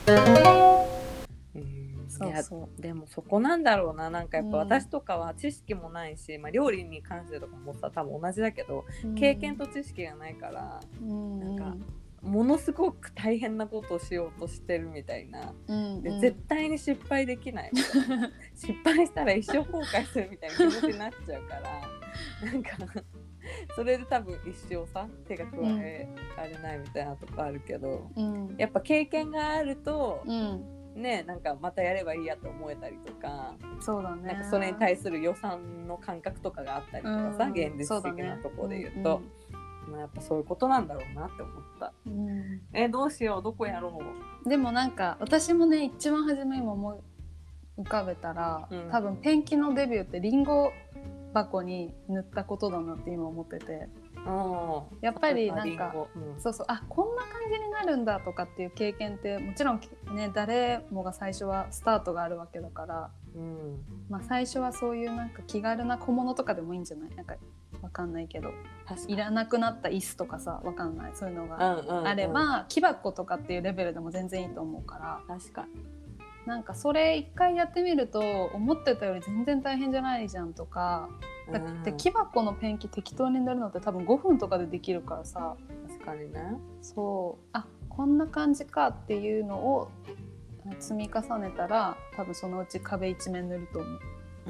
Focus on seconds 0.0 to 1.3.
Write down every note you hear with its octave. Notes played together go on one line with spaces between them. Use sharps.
G#3
C4
A#3
D#4
F#4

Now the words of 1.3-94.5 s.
うん。そういやそうでもそこなんだろうな。なんかやっぱうん。私とかは知識もないし、まあ、料理に関してとかもさ多分同じだけど経験と知識がないから、うん。なんかものすごく大変なことをしようとしてるみたいな。うんうん。で絶対に失敗できない。失敗したら一生後悔するみたいな気持ちになっちゃうから。なんかそれで多分一生さ手が加えられないみたいなとこあるけど、うん。やっぱ経験があるとうん。ねなんかまたやればいいやって思えたりとかそうだね。なんかそれに対する予算の感覚とかがあったりとかさ、うん。現実的なところで言うと、まあ、やっぱそういうことなんだろうなって思った。うん。うんえどうしよう？どこやろう？でもなんか私もね一番初めに思い浮かべたら、うん。多分ペンキのデビューってリンゴ箱に塗ったことだなって今思ってて。うん。やっぱりなんかうん。そうそう。あこんな感じになるんだとかっていう経験ってもちろんね誰もが最初はスタートがあるわけだから、うん。まあ、最初はそういうなんか気軽な小物とかでもいいんじゃない？なんかわかんないけど。いらなくなった椅子とかさわかんない？そういうのがうんうんうん。あれば、木箱とかっていうレベルでも全然いいと思うから。確かになんかそれ一回やってみると思ってたより全然大変じゃないじゃんとかだってうん。木箱のペンキ適当に塗るのって多分5分とかでできるからさ。確かにね。そう。あこんな感じかっていうのを積み重ねたら多分そのうち壁一面塗ると思う。